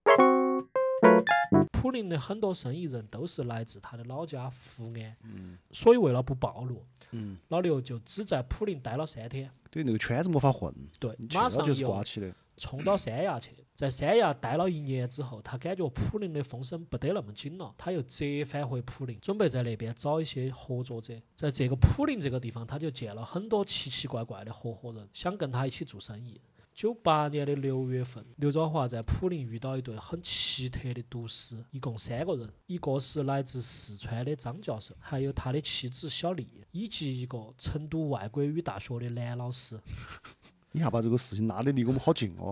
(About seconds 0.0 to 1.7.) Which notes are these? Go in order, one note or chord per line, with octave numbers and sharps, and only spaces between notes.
G#4 A#4 C#5 E5 C6
C4 F#4 C#6
C5
F#3 A3 F4 A#4 B4 C#5
F5 G#5 A6
G2 D3 E4 F#4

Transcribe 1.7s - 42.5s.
普宁的很多生意人都是来自他的老家福安，嗯所以为了不暴露，嗯老刘就只在普宁待了三天。对，那个圈子没法混，对马上就是挂起的。冲到三亚去，在三亚待了一年之后，他感觉普宁的风声不得那么紧了，他又折返回普宁，准备在那边找一些合作者。在这个普宁这个地方，他就见了很多奇奇怪怪的合伙人，想跟他一起做生意。九八年的六月份，刘兆华在普宁遇到一对很奇特的毒师，一共三个人，一个是来自四川的张教授，还有他的妻子小丽，以及一个成都外国语大学的男老师。你还把这个事情拉得离我们好近哦。